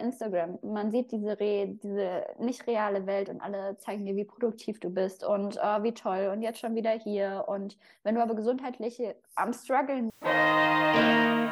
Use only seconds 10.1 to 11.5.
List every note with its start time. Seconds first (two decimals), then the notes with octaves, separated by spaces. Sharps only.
10.25 D#3 C5 D#5 F5
10.94 A#3 D#4 E4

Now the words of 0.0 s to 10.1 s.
Instagram, man sieht diese, Re diese nicht reale Welt und alle zeigen dir, wie produktiv du bist und oh, wie toll und jetzt schon wieder hier. Und wenn du aber gesundheitlich am struggeln